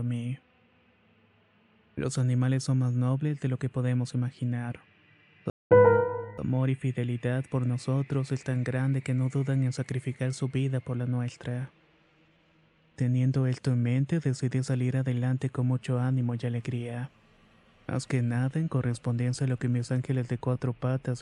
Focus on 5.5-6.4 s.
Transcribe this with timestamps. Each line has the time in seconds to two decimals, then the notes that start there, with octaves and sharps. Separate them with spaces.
5.71 G#2 B4
5.84 A#4